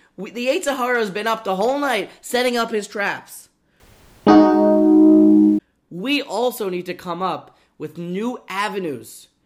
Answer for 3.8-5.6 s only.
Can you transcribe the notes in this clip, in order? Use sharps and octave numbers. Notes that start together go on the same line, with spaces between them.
G#3 D#4 F#4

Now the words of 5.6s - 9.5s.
We also need to come up with new avenues,